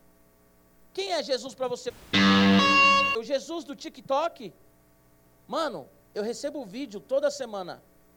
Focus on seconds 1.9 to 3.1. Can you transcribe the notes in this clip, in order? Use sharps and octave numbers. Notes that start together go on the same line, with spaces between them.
G2
C#5